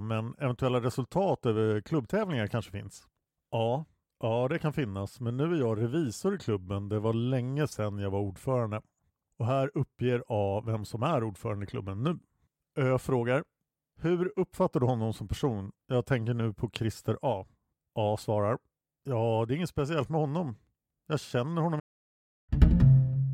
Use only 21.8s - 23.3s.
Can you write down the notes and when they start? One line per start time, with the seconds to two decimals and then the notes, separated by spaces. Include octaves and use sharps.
22.52 D3
22.62 D#3
22.71 F3
22.80 C3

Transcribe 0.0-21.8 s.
men eventuella resultat över klubbtävlingar kanske finns? Ja, ja det kan finnas, men nu är jag revisor i klubben. Det var länge sedan jag var ordförande. Och här uppger A vem som är ordförande i klubben nu. Ö frågar Hur uppfattar du honom som person? Jag tänker nu på Christer A. A svarar Ja, det är inget speciellt med honom. Jag känner honom